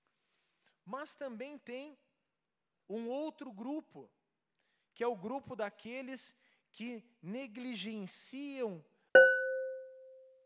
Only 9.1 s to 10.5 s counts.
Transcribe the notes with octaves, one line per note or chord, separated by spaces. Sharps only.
C5